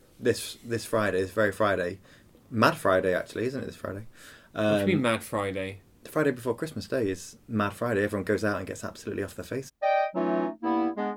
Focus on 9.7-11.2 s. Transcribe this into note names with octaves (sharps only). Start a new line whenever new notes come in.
D5 D#5 G5
E3 F#3 A3 C#4 D#4 F4
G2 A#3 B3 E4
G#3 B3 D4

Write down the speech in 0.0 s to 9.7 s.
this this Friday, this very Friday, Mad Friday actually, isn't it? This Friday. What Um, do you mean Mad Friday? The Friday before Christmas Day is Mad Friday. Everyone goes out and gets absolutely off their faces.